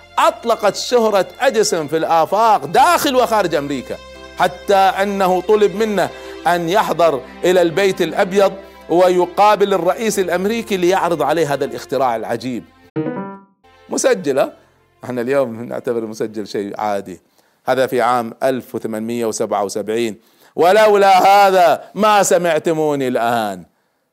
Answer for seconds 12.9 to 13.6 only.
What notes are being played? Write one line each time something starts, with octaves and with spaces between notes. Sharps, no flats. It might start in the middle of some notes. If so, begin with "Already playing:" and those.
D#3
B3
G3